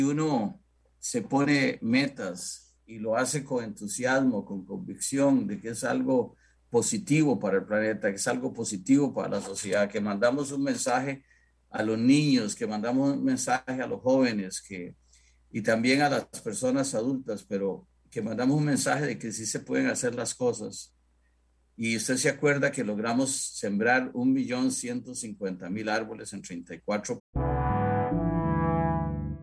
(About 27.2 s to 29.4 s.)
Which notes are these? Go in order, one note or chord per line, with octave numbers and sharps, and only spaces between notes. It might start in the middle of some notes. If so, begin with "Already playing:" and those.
C2 D3 E3 B3
G#2 F#3
G#1 E3 F3 D4
D2 G2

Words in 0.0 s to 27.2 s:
uno se pone metas y lo hace con entusiasmo, con convicción de que es algo positivo para el planeta, que es algo positivo para la sociedad, que mandamos un mensaje a los niños, que mandamos un mensaje a los jóvenes, que, y también a las personas adultas, pero que mandamos un mensaje de que sí se pueden hacer las cosas. Y usted se acuerda que logramos sembrar un millón ciento cincuenta mil árboles en 34